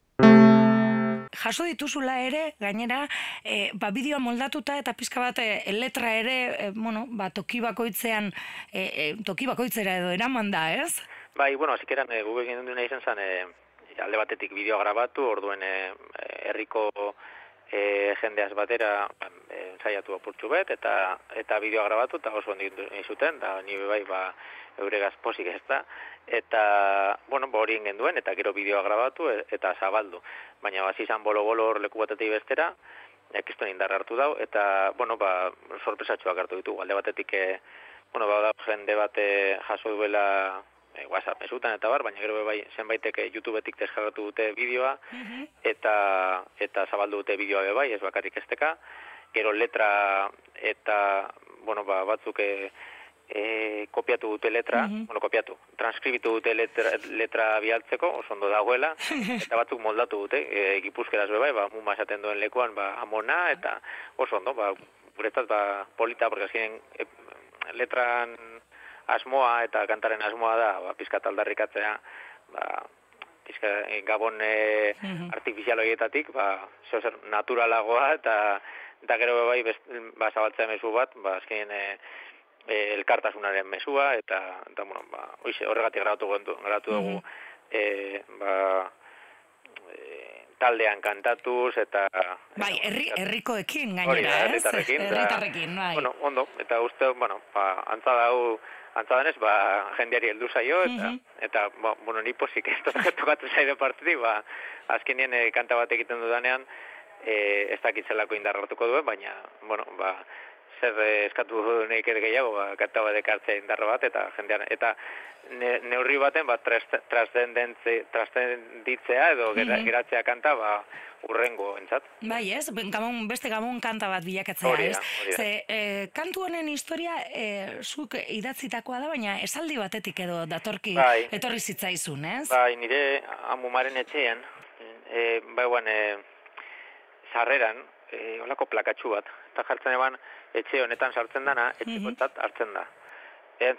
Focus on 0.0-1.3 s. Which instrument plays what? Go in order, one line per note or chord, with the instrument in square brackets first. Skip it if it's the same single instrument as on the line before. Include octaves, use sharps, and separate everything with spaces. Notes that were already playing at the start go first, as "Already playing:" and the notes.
[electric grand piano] C3 A3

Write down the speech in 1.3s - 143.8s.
jaso dituzula ere, gainera, e, ba, bideoa moldatuta eta pizka bat e, letra ere, e, bueno, ba, toki bakoitzean, e, e, toki bakoitzera edo eraman da, ez? Bai, bueno, azik eran, e, Google egin duen izan zen, e, alde batetik bideo grabatu, orduen e, herriko e, jendeaz batera e, ensaiatu apurtxu bet, eta eta bideoa grabatu, eta oso ondik zuten, da nire bai, ba, euregaz posik ez da, eta, bueno, ba, hori ingen duen, eta gero bideoa grabatu, e, eta zabaldu. Baina, ba, zizan bolo-bolo hor leku batetik bestera, ekizten indar hartu dau, eta, bueno, ba, sorpresatxoak hartu ditu, alde batetik, e, bueno, ba, da, jende bate jaso duela e, WhatsApp esutan eta bar, baina gero bai zenbaitek YouTubetik deskargatu dute bideoa mhm. eta eta zabaldu dute bideoa be bai, ez bakarrik esteka. Gero letra eta bueno, ba, batzuk e, e, kopiatu dute letra, mm bueno, kopiatu, transkribitu dute letra, letra bialtzeko, oso ondo dagoela, eta batzuk moldatu dute, e, gipuzkeraz be bai, ba, muma esaten duen lekuan, ba, amona, eta oso ondo, ba, guretzat, ba, polita, porque azken, e, letran asmoa eta kantaren asmoa da, ba, pizkat aldarrikatzea, ba, pizka, eh, gabon e, artifizial horietatik, ba, zer naturalagoa, eta, eta gero bai, best, ba, zabaltzea mesu bat, ba, azken e, e, elkartasunaren mesua, eta, eta bueno, ba, oize, horregatik grabatu, grabatu dugu, e, ba, taldean kantatuz eta bai herri herrikoekin gainera ez? herritarrekin bai. bueno ondo eta uste bueno ba antza dau antzadanez, ba, jendeari heldu zaio, eta, mm eta ba, bueno, ni posik ez tokatu zaide partidi, ba, azkenien e, kanta bat egiten dudanean, e, ez dakitzelako indarratuko duen, baina, bueno, ba, zer eskatu nek ere gehiago, ba, kanta bat ekartzea indarra bat, eta jendean, eta neurri baten, ba, trascenditzea edo mm geratzea kanta, ba, urrengo entzat. Bai, ez? Gamon, beste gamon kanta bat bilakatzea, ez? Ze, e, kantu honen historia e, zuk idatzitakoa da, baina esaldi batetik edo datorki bai. etorri zitzaizun, ez? Bai, nire amumaren etxean, e, bai, e, sarreran, e, olako plakatxu bat, eta jartzen eban, etxe honetan sartzen dana, etxeko mm hartzen da. Ean